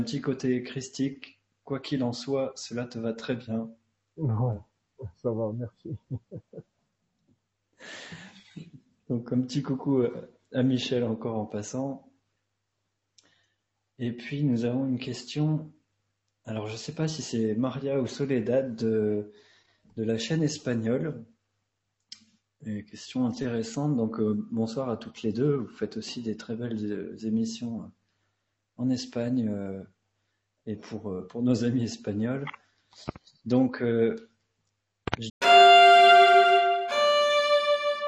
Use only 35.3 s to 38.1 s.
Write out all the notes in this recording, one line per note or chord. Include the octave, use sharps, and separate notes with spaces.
G4 F5
D5